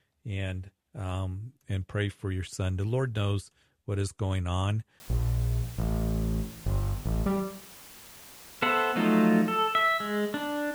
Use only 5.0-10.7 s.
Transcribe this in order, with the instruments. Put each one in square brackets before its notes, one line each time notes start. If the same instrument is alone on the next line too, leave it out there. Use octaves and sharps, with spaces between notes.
[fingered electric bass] A#1
A1
G1
A1
G3
[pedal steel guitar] B3 A4 C5 E5 F#5
F3 F#3 A3 D#4 F4
A4
E5
G#3
D4